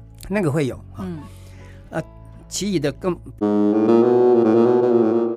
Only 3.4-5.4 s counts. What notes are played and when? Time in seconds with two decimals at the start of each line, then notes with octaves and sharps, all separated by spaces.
3.41 G#2
3.73 A2
3.88 A#2
4.03 B2
4.34 A#2
4.44 A2
4.54 A#2
4.66 B2
4.82 B2
4.91 A#2
5.02 A2
5.12 A#2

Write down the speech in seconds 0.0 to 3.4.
那个会有啊。啊，其余的更